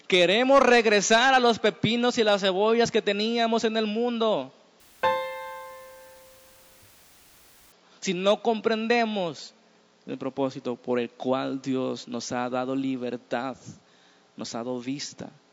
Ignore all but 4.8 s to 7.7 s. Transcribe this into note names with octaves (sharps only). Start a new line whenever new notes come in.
C5 A5